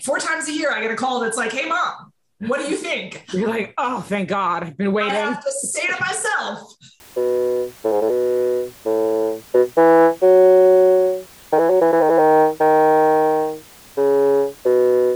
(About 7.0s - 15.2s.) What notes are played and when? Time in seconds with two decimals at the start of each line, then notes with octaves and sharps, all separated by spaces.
7.16 B2
7.84 A2
7.92 G#2
8.02 A2
8.10 B2
8.86 A2
9.54 B2
9.77 E3
10.23 F#3
11.52 D#3
11.59 E3
11.70 F#3
11.81 E3
11.92 E3
12.01 D#3
12.09 E3
12.18 D#3
12.60 D#3
13.97 C#3
14.65 B2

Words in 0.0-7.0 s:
Four times a year, I get a call that's like, Hey, mom, what do you think? You're like, Oh, thank God. I've been waiting. I have to say to myself,